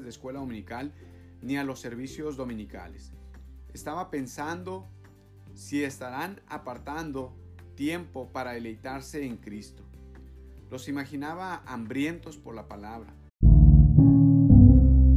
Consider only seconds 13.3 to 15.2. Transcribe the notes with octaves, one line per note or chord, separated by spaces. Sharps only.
A1 D2
A#2 D#3 C4 C#4
C2 G2 G3 B3
C2 G3 C4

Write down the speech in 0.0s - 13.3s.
de escuela dominical ni a los servicios dominicales. Estaba pensando si estarán apartando tiempo para deleitarse en Cristo. Los imaginaba hambrientos por la palabra,